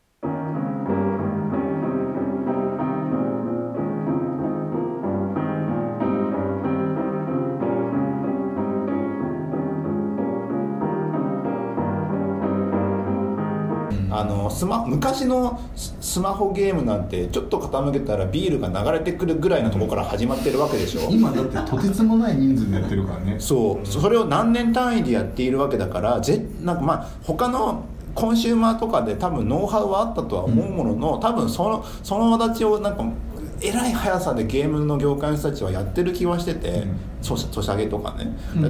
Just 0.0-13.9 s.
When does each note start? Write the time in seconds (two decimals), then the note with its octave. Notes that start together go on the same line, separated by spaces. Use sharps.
0.23 D#3 A#3 C#4
0.54 C#3 G#3 C4
0.86 G2 G3 A#3 C#4
1.18 G#2 D#3 G3
1.50 F2 D#3 G3 C#4
1.82 C3 G3 C4 D#4
2.14 F2 C3 G3 C#4
2.46 C3 G3 C4 D#4
2.79 C3 D#3 G3 C4 D#4
3.11 A#2 G#3 C4
3.43 A#2 F3 C4
3.74 D#3 G#3 C#4
4.06 F2 C#3 F3 C4 D#4
4.39 D#3 G#3 C4 D#4
4.71 C3 F3 A#3
5.03 G2 G3 C#4
5.35 D#3 G#3 C4 D#4
5.68 A#2 F3 G#3
6.00 G#2 G3 C4 D#4
6.32 G2 G3 C#4
6.64 D#3 G3 C4
6.96 D#3 G3 C4 D#4
7.27 C#3 F3 C4
7.60 A#2 G3 A#3 C#4
7.92 F2 C#3 G#3 C#4
8.24 C3 G3 C#4
8.55 G#2 G3 C4 D#4
8.88 G#2 F3 G#3 C#4
9.20 F2 C3 D#3
9.52 F2 D#3 G3 C#4
9.84 G#2 F3 G#3 C#4
10.17 A#2 G3 A#3 C#4
10.48 C#3 F3 G#3 C#4
10.81 D#3 G3 A#3 D#4
11.13 C#3 G3 C4 D#4
11.44 A#2 G3 A#3 C#4
11.77 G2 D#3 A#3
12.09 G2 G3 C#4
12.40 G2 G3 C4 D#4
12.72 G2 G3 A#3 D#4
13.04 G#2 G3 C4
13.37 G#2 D#3 G#3 D#4
13.69 D#3 A#3 D#4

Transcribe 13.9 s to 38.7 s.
あのスマ昔のススマホゲームなんてちょっと傾けたらビールが流れてくるぐらいのところから始まってるわけでしょ。今だってとてつもない人数でやってるからね。そう。それを何年単位でやっているわけだからぜなんかまあ他のコンシューマーとかで多分ノウハウはあったとは思うものの、多分そのその形をなんかえらい速さでゲームの業界の人たちはやってる気はしてて、うん。ソシャゲとかね、うん。